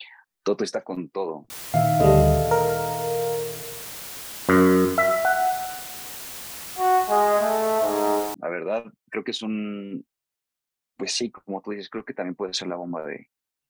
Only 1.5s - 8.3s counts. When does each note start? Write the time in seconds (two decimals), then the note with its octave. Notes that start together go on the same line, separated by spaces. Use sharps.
1.74 A#2 D#3 E5 F5
2.00 D2 G3 G#4 A4 D#5
2.51 A#4
4.49 F#2
4.98 E5
5.25 F#5
6.78 F#4
7.09 G#3
7.40 A3
7.81 G#2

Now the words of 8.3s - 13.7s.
La verdad, creo que es un, pues sí, como tú dices, creo que también puede ser la bomba de,